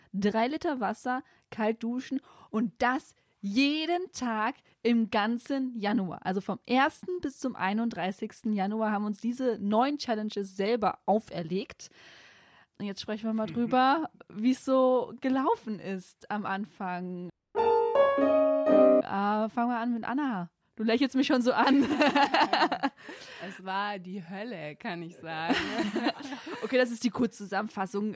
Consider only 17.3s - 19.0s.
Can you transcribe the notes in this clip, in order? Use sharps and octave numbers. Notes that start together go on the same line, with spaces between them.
G#4 A#4 A5
C#5
C#4 D#5
G3 C4 D4 D#5